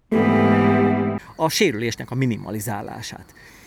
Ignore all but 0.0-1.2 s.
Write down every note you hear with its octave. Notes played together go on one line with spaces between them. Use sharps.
G#2 E3 G3 A3 B3 C4 G4